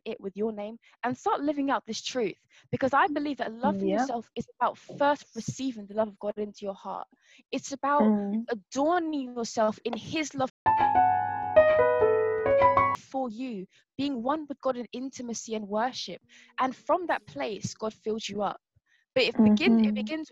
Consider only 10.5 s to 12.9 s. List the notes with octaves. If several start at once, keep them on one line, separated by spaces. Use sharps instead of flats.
A5
G#5
F#5
D#5
B4
A4
C#5
B5
C#6